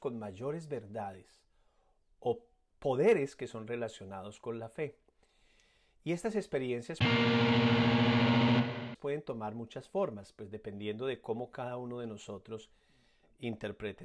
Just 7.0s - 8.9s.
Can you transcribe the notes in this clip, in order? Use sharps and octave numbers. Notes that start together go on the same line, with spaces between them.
B2 A#3